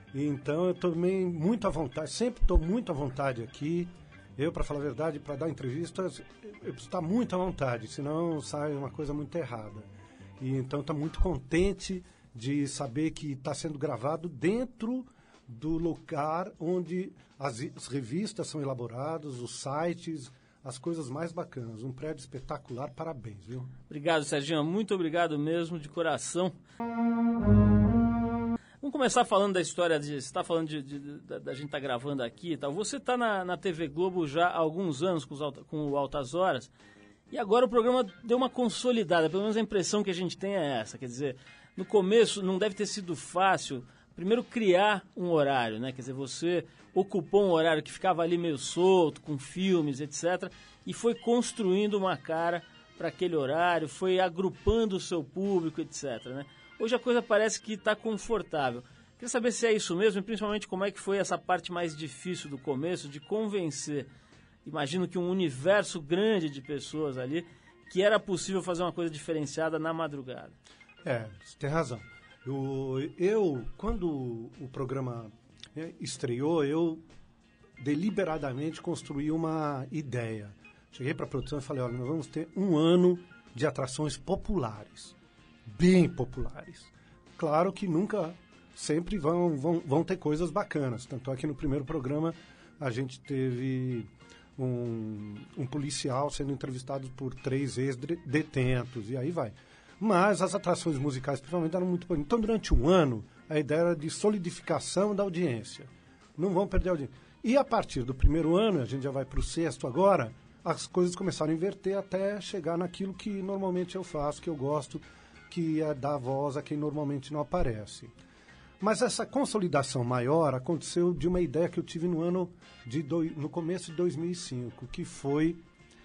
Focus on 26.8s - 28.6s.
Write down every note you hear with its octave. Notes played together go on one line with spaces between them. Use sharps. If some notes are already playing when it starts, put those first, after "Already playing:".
Already playing: A#3
A#1 G#2 G#3
A#3